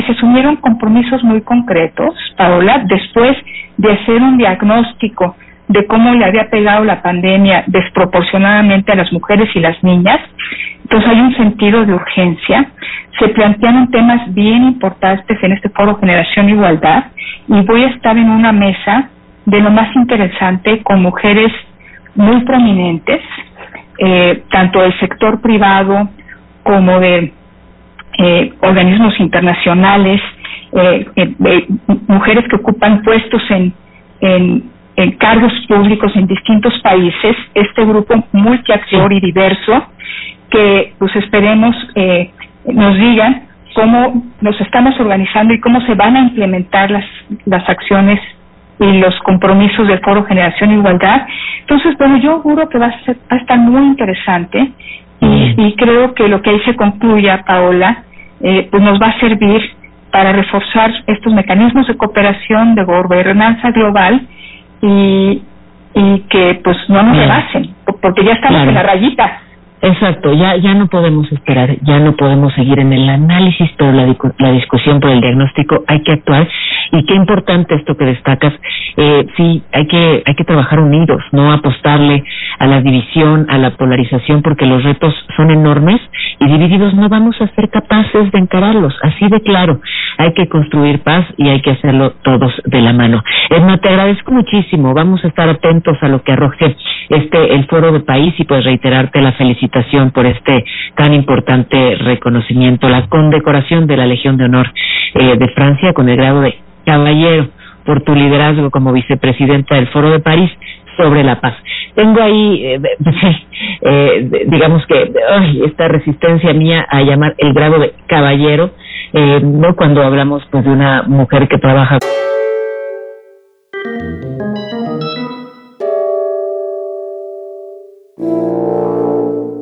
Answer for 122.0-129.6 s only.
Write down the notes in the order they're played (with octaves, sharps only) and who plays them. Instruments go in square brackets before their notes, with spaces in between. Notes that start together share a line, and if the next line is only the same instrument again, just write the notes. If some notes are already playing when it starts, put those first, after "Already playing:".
[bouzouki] G4 A4 C#5
[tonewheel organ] G4
A#3
E2
C3
G#3
B5
A#3
D#3
E6
B3
[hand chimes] G4 G#4 D5 E5
[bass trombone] A#1 [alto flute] E4
[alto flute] A4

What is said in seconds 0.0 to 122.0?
se asumieron compromisos muy concretos, Paola, después de hacer un diagnóstico de cómo le había pegado la pandemia desproporcionadamente a las mujeres y las niñas. Entonces hay un sentido de urgencia. Se plantearon temas bien importantes en este foro Generación Igualdad y voy a estar en una mesa de lo más interesante con mujeres muy prominentes, eh, tanto del sector privado como de eh, organismos internacionales, eh, mujeres que ocupan puestos en, en en cargos públicos en distintos países, este grupo multiactor y diverso, que pues esperemos eh, nos digan cómo nos estamos organizando y cómo se van a implementar las, las acciones y los compromisos del Foro Generación Igualdad. Entonces, bueno, yo juro que va a, ser, va a estar muy interesante y, creo que lo que ahí se concluya, Paola, eh, pues nos va a servir para reforzar estos mecanismos de cooperación de gobernanza global y, y que pues no nos rebasen, porque ya estamos en la rayita. Exacto, ya, ya no podemos esperar, ya no podemos seguir en el análisis, pero la, la discusión por el diagnóstico hay que actuar. Y qué importante esto que destacas, eh, sí, hay que, hay que trabajar unidos, no apostarle a la división, a la polarización, porque los retos son enormes y divididos no vamos a ser capaces de encararlos, así de claro, hay que construir paz y hay que hacerlo todos de la mano. Edna, te agradezco muchísimo, vamos a estar atentos a lo que arroje este, el foro de país y pues reiterarte la felicitación por este tan importante reconocimiento, la condecoración de la Legión de Honor eh, de Francia con el grado de caballero por tu liderazgo como vicepresidenta del Foro de París sobre la paz. Tengo ahí, eh, eh, digamos que esta resistencia mía a llamar el grado de caballero, eh, no cuando hablamos pues de una mujer que trabaja